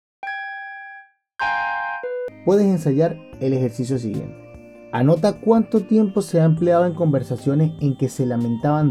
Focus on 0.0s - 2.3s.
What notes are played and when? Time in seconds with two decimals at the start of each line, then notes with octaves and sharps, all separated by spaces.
0.23 G5 G#6
1.40 F5 G5 G#5 A#5 C6 G6
2.03 B4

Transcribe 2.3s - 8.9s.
puedes ensayar el ejercicio siguiente. Anota cuánto tiempo se ha empleado en conversaciones en que se lamentaban